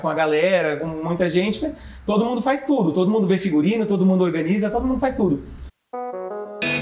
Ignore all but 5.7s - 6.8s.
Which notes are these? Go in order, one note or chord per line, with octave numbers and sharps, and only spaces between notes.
B3
F#3
G#3
G#3
D2 B3 E4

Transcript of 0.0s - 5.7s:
com a galera, com muita gente? Todo mundo faz tudo. Todo mundo vê figurino, todo mundo organiza, todo mundo faz tudo.